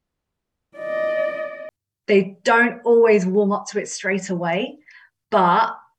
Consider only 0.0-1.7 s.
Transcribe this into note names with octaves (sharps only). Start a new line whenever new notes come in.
D5 D#5